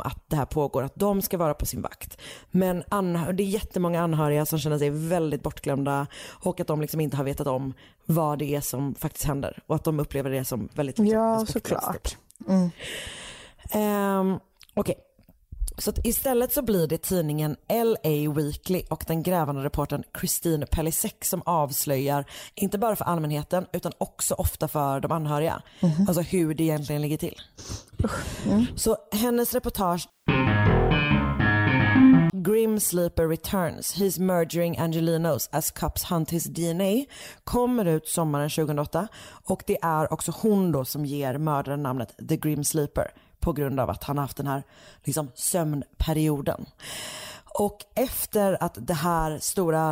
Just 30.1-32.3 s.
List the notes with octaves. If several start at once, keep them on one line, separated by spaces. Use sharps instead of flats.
C3
G#2
E1
D3
C#2
G#2
C3
G#2
C4
E3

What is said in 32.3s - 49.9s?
Grim Sleeper Returns, He's Murdering Angelinos as Cops Hunt His DNA kommer ut sommaren 2008 och det är också hon då som ger mördaren namnet The Grim Sleeper på grund av att han har haft den här liksom, sömnperioden. Och efter att det här stora